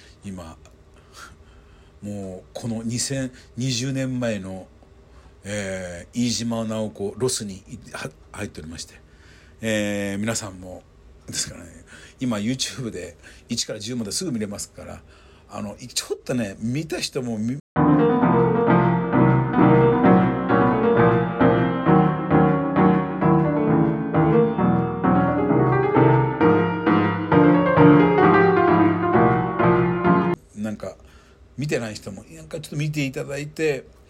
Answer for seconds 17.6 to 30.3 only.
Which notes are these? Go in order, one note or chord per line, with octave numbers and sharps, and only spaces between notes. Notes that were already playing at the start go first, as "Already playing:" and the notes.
D#2 D3 F3 B3
C4
A#3
B3
C2 C3 F3 B3
A#3
A3
A#3
C2 C3 F3
C2 C3 D#3 F#3 B3
B3
C2 C3 D#3 F#3 A#3
A#3
A#3
B3
C2 A#2 F#3 C4
C2 A#2 F#3 C#4
B3
A3
A#3
C2 A#2 F3
C2 A#2 F3 C4
D#2 D#3 F#3
D#2 D#3 F#3 C#4
D#2 D#3 F#3
D#2 D#3 F#3 E4
D4
A3
D#2 C#3 E3
D#2 C#3 E3 A#3
A3
A#3
E2 B2 F#3
E2 B2 F#3 C4
C#4
D4
G#4
C2 C3 D#3
F#4
G4
G#4
C2 C3 D#3 A4
G#2 F3 A#4
G#2 F3 B4
D2 D3 F3 A#4
C5
C#5
C5
D2 D3 F3 A#4
G#4
F#4
G#2 F3 G4
G4
F#4
F4
G#2 F3 E4
D#4
F4
C2 A#2 F3 F#4
C2 A#2 F3 F4
F#2 C#3 F3 F4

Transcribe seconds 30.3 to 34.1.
なんか見てない人もなんかちょっと見ていただいて、